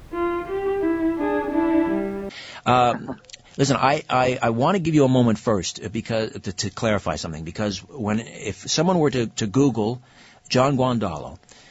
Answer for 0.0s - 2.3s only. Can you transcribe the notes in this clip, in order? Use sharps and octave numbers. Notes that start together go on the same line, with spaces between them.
F4
G4
E4
D4 G#4
D4 E4
G3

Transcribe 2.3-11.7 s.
Uh, Listen, I, I, I want to give you a moment first uh, because to, to clarify something because when if someone were to, to Google John Guandolo